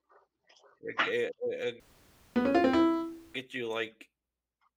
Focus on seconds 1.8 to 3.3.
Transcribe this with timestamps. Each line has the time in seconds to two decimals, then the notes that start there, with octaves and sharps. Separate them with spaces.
2.36 B3
2.45 C#4
2.55 F4
2.64 C4
2.73 E4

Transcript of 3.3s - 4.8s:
get you like